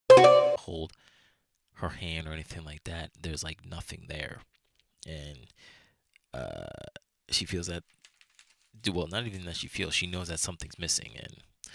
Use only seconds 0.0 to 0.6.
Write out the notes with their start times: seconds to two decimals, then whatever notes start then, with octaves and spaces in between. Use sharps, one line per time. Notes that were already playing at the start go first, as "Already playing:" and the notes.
0.10 C5
0.17 F#4
0.24 D5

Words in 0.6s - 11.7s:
hold her hand or anything like that. There's like nothing there and uh, she feels that well not even that she feels she knows that something's missing and